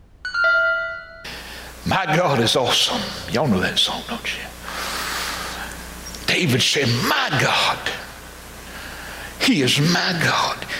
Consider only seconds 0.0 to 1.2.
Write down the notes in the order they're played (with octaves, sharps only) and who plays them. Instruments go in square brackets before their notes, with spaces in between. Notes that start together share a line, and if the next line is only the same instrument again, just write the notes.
[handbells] F#6
F6
E5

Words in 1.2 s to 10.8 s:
My God is awesome. Y'all know that song, don't you? David said, My God he is my God.